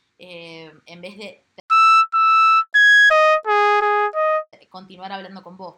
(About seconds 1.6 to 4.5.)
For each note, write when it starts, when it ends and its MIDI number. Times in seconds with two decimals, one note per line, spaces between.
1.71 2.01 88
2.14 2.60 88
2.75 3.09 92
3.10 3.36 75
3.47 3.81 68
3.81 4.06 68
4.15 4.38 75